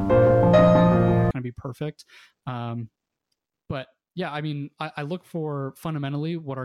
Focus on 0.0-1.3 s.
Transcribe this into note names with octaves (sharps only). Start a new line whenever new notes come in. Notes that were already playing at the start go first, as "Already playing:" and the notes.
Already playing: G2
A#2 C5
A#2
F3
D#5
F3
F3
A#2
A#2